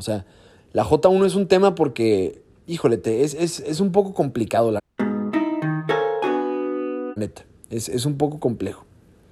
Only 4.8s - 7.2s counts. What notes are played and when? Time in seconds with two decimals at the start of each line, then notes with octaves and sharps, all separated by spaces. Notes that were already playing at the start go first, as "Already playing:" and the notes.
4.99 G#2 B2
5.33 D#4 E4
5.62 D#3
5.89 A4 A#4 C5 C#5 F5 G#5
6.22 B3 D4 F#4 G#5